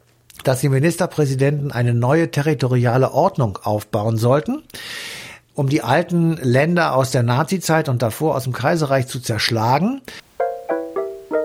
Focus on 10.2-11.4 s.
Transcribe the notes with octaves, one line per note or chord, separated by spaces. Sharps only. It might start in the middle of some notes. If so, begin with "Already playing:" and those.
A#4 C5 C#5 F5
E4 B4 C#5 E5 G5
G4 A#4 E5
D#4 A4 A#4 D#5